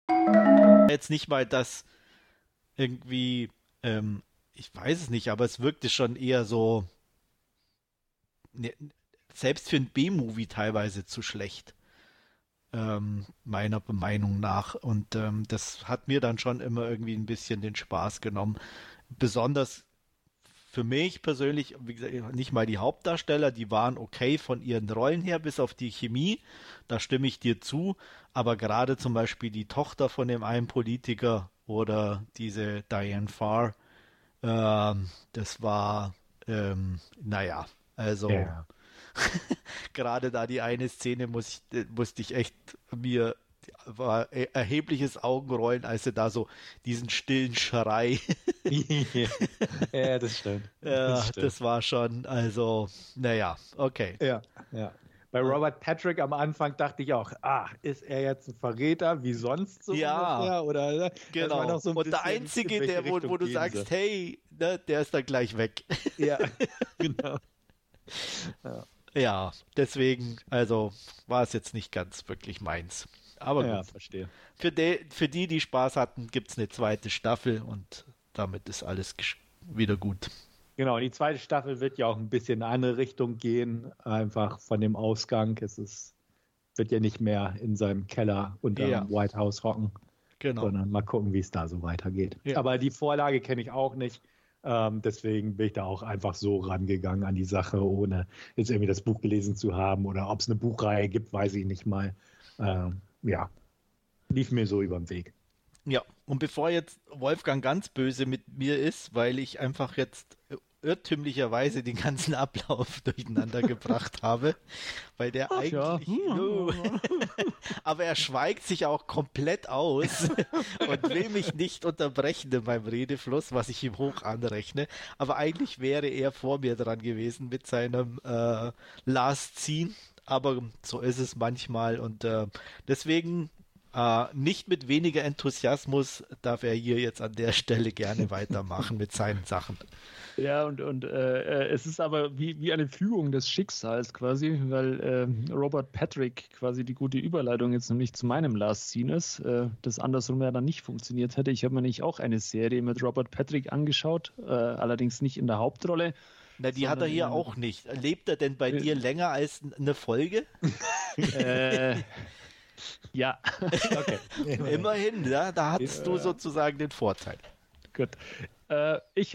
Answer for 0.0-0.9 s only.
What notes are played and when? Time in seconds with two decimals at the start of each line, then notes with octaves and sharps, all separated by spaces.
0.09 E4 F#5
0.27 G#3
0.34 E5
0.45 C#4
0.57 D#5
0.63 G#3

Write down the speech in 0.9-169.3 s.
jetzt nicht mal das, irgendwie, ähm, ich weiß es nicht, aber es wirkte schon eher so, ne, selbst für ein B-Movie teilweise zu schlecht. Ähm, meiner Meinung nach. Und ähm, das hat mir dann schon immer irgendwie ein bisschen den Spaß genommen. Besonders für mich persönlich, wie gesagt, nicht mal die Hauptdarsteller, die waren okay von ihren Rollen her, bis auf die Chemie, da stimme ich dir zu, aber gerade zum Beispiel die Tochter von dem einen Politiker oder diese Diane Farr. Ähm, das war, ähm, naja, also ja. gerade da die eine Szene muss ich, musste ich echt mir war erhebliches Augenrollen, als er da so diesen stillen Schrei. ja, das stimmt. Ja, das, stimmt. das war schon, also, naja, okay. Ja, ja. Bei Robert Patrick am Anfang dachte ich auch, ah, ist er jetzt ein Verräter wie sonst so ja, ungefähr? Oder, ne? genau. So und der Einzige, der, wo, wo du sagst, hey, ne, der ist dann gleich weg. Ja, genau. Ja. Ja, deswegen, also war es jetzt nicht ganz wirklich meins. Aber gut. Ja, verstehe. Für die, für die, die Spaß hatten, gibt es eine zweite Staffel und damit ist alles wieder gut. Genau, die zweite Staffel wird ja auch ein bisschen in eine andere Richtung gehen, einfach von dem Ausgang. Es ist, wird ja nicht mehr in seinem Keller unter ja. dem White House hocken, genau. sondern mal gucken, wie es da so weitergeht. Ja. Aber die Vorlage kenne ich auch nicht. Ähm, deswegen bin ich da auch einfach so rangegangen an die Sache, ohne jetzt irgendwie das Buch gelesen zu haben oder ob es eine Buchreihe gibt, weiß ich nicht mal. Ähm, ja, lief mir so über den Weg. Ja, und bevor jetzt Wolfgang ganz böse mit mir ist, weil ich einfach jetzt irrtümlicherweise den ganzen Ablauf durcheinander gebracht habe, weil der Ach, eigentlich, ja. oh, aber er schweigt sich auch komplett aus und will mich nicht unterbrechen in meinem Redefluss, was ich ihm hoch anrechne. Aber eigentlich wäre er vor mir dran gewesen mit seinem äh, Last Scene. Aber so ist es manchmal und äh, deswegen äh, nicht mit weniger Enthusiasmus darf er hier jetzt an der Stelle gerne weitermachen mit seinen Sachen. Ja, und, und äh, äh, es ist aber wie, wie eine Fügung des Schicksals quasi, weil äh, Robert Patrick quasi die gute Überleitung jetzt nämlich zu meinem Last Scene ist, äh, das andersrum ja dann nicht funktioniert hätte. Ich habe mir nicht auch eine Serie mit Robert Patrick angeschaut, äh, allerdings nicht in der Hauptrolle. Na, die hat er hier auch nicht. Lebt er denn bei dir länger als eine Folge? äh, ja. okay. Immerhin, ja, da hattest ja. du sozusagen den Vorteil. Gut. Äh, ich